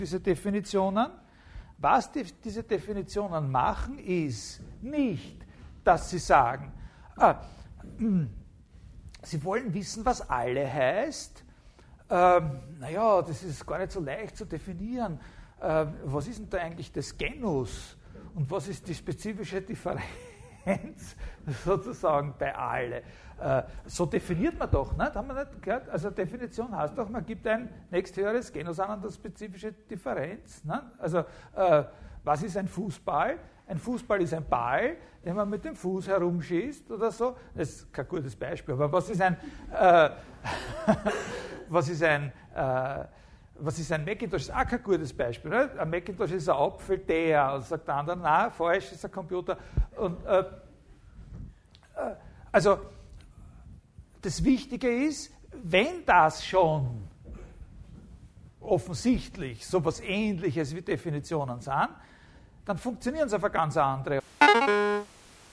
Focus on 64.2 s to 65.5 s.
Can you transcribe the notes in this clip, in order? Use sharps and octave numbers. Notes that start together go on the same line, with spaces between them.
D4
G#4
A#3
C#4
G#3